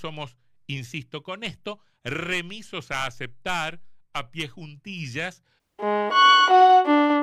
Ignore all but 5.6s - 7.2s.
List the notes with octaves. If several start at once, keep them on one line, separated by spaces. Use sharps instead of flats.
G#3
C#6 F#6
F#4 F#5
D4